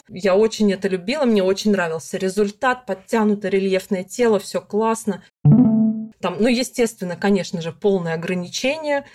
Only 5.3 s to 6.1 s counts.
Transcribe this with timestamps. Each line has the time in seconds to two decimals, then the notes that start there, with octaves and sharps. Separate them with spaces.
5.45 D3
5.52 A3
5.58 B3
5.65 A3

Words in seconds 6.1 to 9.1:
Там, ну, естественно, конечно же, полное ограничение.